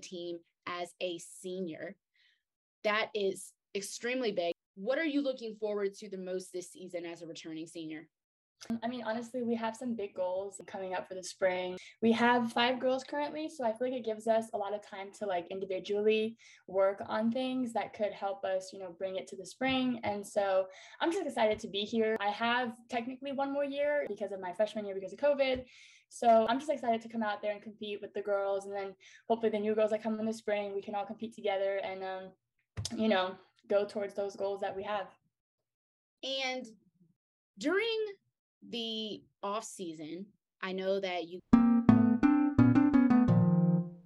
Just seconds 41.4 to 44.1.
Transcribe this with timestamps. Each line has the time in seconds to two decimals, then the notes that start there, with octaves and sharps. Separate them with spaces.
41.53 A#3 C4
41.89 A2 A3 B3
42.23 C4 D4
42.59 A#2 B3 C#4
42.75 C4 D4
42.94 B3 C#4
43.10 A3 B3
43.28 A#2 D#3 F3